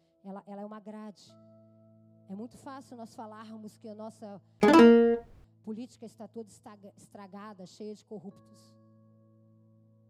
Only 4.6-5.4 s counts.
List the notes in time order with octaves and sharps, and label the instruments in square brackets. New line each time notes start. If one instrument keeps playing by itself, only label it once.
[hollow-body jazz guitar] G#3
D4
E4
A#3